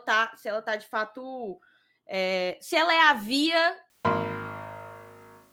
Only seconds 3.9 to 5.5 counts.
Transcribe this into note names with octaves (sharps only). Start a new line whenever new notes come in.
G#1 A#3 B5 C6